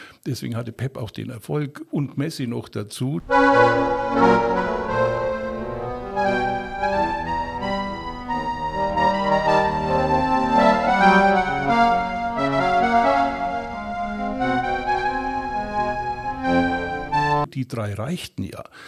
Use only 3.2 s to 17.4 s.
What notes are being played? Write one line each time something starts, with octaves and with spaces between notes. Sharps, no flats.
C#4 B4
A#2 B4
C#4
A#2
A4
F#3 A#4
F#3
B4
A3
A#2 C5
A3
A#2
B2
B3
G3
G#5
B2 G5
G3
G3
G#5
E2 A5
E2
A#5
B2
G3 B5
E2
B3
D#2 A#5
D#2
G3
G3 A#5
B5
D#3
A#5
G3
A5
D#2
C4
C4
D#2
G3 E5
F5
G3
F#5
F#3 G5
F#3
F#5
C#3
A#3 F5
F#3
A#3
C#3 E5
E5
F#3 F5
A#3 F#5
F5
C#4 E5
F5
F#3
A#3
G#3
G#3
C4
B2 F#5
B2 G5
B2 G#5
G5
C4 G#5
B2
G#3
B2
B2
C4
F2 G5
D3
D3
D3 A5